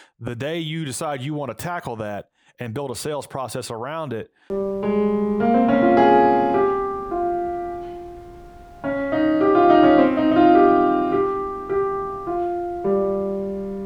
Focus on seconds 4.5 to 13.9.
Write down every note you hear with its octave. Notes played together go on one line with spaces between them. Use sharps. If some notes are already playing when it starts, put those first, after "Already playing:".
Already playing: G3
G#3
A#3
C4
C#4
F4
G#4
G4
F4
C#4
D#4
G4
F4
D#4
C#4
C4
D#4
D#4
F4
G4
G4
G4
F4
G3